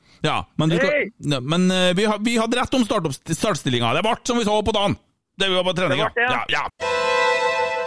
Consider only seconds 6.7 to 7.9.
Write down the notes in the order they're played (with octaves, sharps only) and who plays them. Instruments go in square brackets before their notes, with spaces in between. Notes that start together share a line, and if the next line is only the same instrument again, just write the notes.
[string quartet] B4 C5 E5 A5